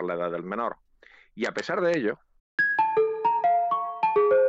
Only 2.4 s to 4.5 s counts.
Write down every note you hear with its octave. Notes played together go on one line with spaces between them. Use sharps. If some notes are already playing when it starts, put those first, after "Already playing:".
G#6
A5
A4
A#5
F5
C#6
A5
G#4
C5